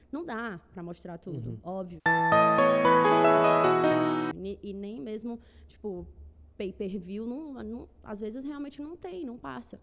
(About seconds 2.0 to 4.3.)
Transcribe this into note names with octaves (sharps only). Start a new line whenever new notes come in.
E3 A5 A6
A2 D#5 D#6
B3 C#5 C#6
E3 B4 B5
G#4 G#5
E4
E5 E6
E3
D#5 D#6
B2 F#4 F#5
D#4 D#5
B2